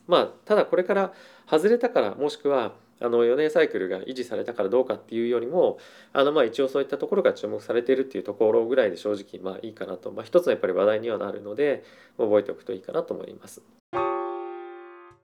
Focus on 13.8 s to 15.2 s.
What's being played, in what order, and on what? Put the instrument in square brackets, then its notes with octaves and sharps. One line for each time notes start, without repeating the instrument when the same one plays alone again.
[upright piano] F4 G4 C#5 A5 C#6 D#6